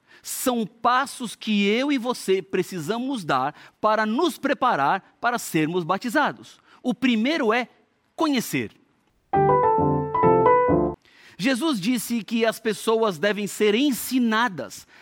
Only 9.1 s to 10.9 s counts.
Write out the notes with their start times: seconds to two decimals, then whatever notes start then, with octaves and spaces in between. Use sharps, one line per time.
9.33 D2 D3 G3 G4 G5
9.49 B4 B5
9.63 A4 A5
9.78 F2 D3 G3
10.14 B5
10.23 C2 C3 F3 A4 A5
10.46 B4 B5
10.68 D2 D3 F3